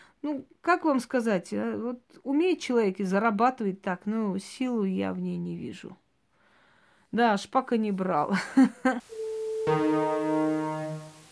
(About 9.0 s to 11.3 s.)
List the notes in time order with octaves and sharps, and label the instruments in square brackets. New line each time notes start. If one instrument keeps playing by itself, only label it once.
[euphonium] A4
[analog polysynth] D#3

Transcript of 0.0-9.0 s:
Ну, как вам сказать, а, вот умеет человек и зарабатывает так, но силу я в ней не вижу. Да, шпака не брал.